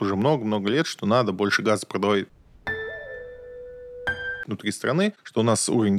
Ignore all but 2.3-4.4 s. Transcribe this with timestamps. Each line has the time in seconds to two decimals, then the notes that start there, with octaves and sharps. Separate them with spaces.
2.66 A4 A6
2.89 E5
2.98 D5
3.06 C5
3.14 B4
4.07 G6